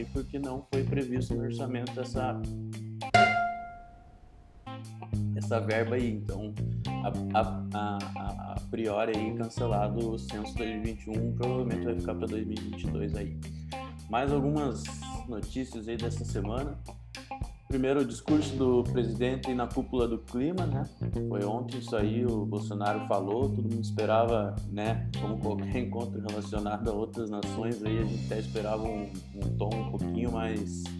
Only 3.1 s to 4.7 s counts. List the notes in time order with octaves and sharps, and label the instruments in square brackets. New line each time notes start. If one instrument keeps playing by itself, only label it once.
[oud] F5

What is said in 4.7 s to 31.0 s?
essa verba aí, então a, a, a, a priori aí cancelado o censo 2021, provavelmente vai ficar para 2022 aí. Mais algumas notícias aí dessa semana. Primeiro, discurso do presidente na cúpula do clima, né? Foi ontem, isso aí o Bolsonaro falou, todo mundo esperava, né? Como qualquer encontro relacionado a outras nações, aí a gente até esperava um, um tom um pouquinho mais